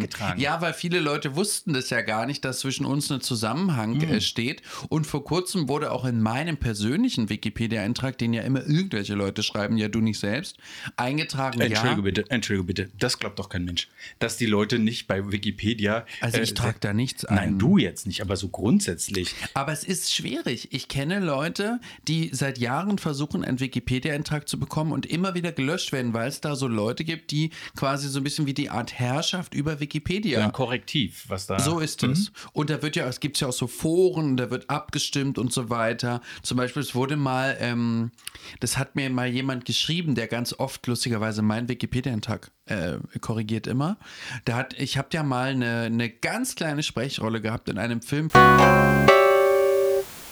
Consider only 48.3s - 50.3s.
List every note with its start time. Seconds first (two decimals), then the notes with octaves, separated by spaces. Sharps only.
48.35 C#2 B3 F#4
48.58 C#3 G#3 C4
49.08 G4 C#5 D5 E5